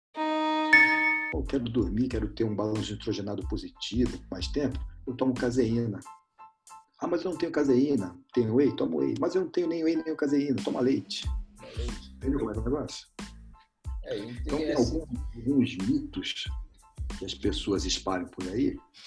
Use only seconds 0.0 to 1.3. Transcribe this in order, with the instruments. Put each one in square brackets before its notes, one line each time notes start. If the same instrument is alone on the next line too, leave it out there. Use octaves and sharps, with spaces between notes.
[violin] D#4
[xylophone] A6 [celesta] C#7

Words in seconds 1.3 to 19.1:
eu quero dormir, quero ter um balanço nitrogenado positivo, mais tempo, eu tomo caseína. Ah, mas eu não tenho caseína. Tenho whey? Tomo whey. Mas eu não tenho nem whey nem caseína. Toma leite. Entendeu como é o negócio? É, então, tem alguns, alguns mitos que as pessoas espalham por aí,